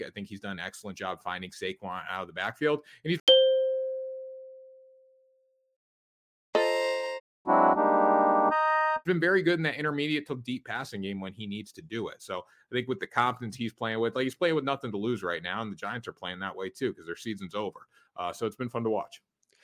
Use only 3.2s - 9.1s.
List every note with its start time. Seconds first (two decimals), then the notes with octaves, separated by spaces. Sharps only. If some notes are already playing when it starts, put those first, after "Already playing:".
3.28 C5 G7
6.55 F4 A4 C5 D#5 A#5
7.48 F#3 G#3 C4 D4 E4 F#4
7.76 G3 G#3 A#3 D4 D#4 G4
8.51 D#5 A#5 D#6 G6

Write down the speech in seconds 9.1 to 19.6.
been very good in that intermediate to deep passing game when he needs to do it. So I think with the confidence he's playing with, like he's playing with nothing to lose right now, and the Giants are playing that way too because their season's over. Uh, so it's been fun to watch.